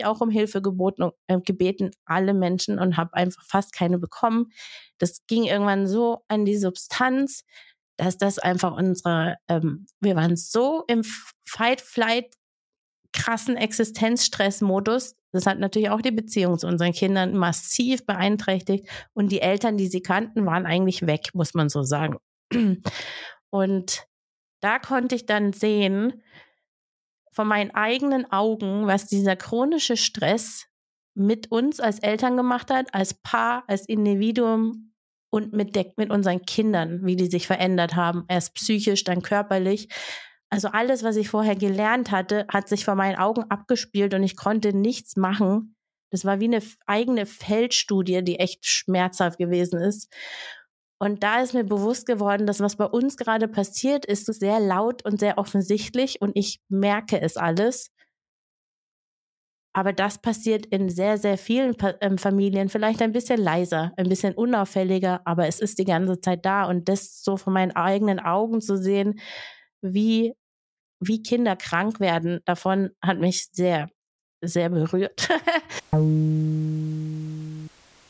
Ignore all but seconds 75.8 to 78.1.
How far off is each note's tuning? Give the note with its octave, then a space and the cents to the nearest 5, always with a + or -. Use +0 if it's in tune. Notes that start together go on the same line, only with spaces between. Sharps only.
D#3 +0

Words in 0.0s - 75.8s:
auch um Hilfe geboten, äh, gebeten alle Menschen und habe einfach fast keine bekommen. Das ging irgendwann so an die Substanz, dass das einfach unsere, ähm, wir waren so im Fight-Flight krassen Existenzstressmodus. Das hat natürlich auch die Beziehung zu unseren Kindern massiv beeinträchtigt. Und die Eltern, die sie kannten, waren eigentlich weg, muss man so sagen. Und da konnte ich dann sehen, von meinen eigenen Augen, was dieser chronische Stress mit uns als Eltern gemacht hat, als Paar, als Individuum und mit, der, mit unseren Kindern, wie die sich verändert haben. Erst psychisch, dann körperlich. Also alles, was ich vorher gelernt hatte, hat sich vor meinen Augen abgespielt und ich konnte nichts machen. Das war wie eine eigene Feldstudie, die echt schmerzhaft gewesen ist. Und da ist mir bewusst geworden, dass was bei uns gerade passiert, ist sehr laut und sehr offensichtlich und ich merke es alles. Aber das passiert in sehr, sehr vielen ähm, Familien vielleicht ein bisschen leiser, ein bisschen unauffälliger, aber es ist die ganze Zeit da. Und das so von meinen eigenen Augen zu sehen, wie, wie Kinder krank werden, davon hat mich sehr, sehr berührt.